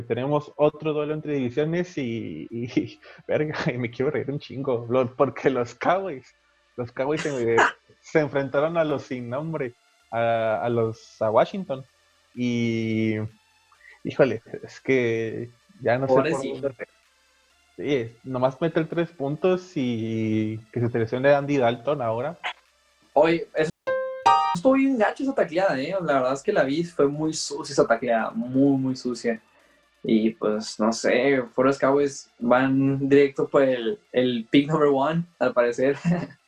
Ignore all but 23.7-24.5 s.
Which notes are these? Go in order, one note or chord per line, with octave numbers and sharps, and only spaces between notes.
C5
G5 A#5 D6 D#6